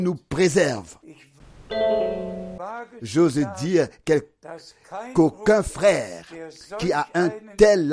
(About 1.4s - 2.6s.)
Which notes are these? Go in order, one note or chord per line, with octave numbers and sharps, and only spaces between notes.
A3 G#4 C5 E5
A3
G#3
F#3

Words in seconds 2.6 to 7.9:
J'ose dire qu'aucun frère qui a un tel